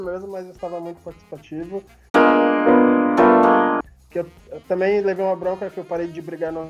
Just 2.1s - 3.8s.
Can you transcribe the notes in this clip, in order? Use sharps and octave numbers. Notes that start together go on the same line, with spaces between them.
G#3 A#3 B3 D4 F4 A#4
B3 D4 F4 A#4
G3 A3 B3 D4 F4 A#4
G#3 A#3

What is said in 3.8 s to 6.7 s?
Que eu, eu também levei uma bronca que eu parei de brigar no